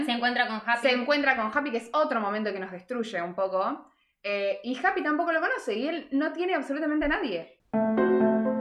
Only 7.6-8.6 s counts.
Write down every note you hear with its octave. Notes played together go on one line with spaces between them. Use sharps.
A3
C4 F#4 C5
A3
C4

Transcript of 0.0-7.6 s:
Se encuentra con Happy. Se encuentra con Happy, que es otro momento que nos destruye un poco. Eh, y Happy tampoco lo conoce y él no tiene absolutamente a nadie.